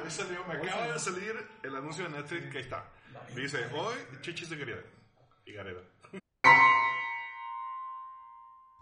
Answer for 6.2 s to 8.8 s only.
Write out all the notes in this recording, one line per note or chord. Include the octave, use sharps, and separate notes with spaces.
A#5 C6 B6 C#7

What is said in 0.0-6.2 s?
Ahí salió, me acaba de salir el anuncio de Netflix que ahí está. Dice, hoy chichis de Gareda. Y Gareda.